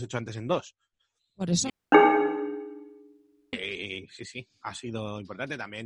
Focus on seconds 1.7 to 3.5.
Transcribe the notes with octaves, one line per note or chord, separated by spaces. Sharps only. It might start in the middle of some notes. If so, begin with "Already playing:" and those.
D4 D#4 G#4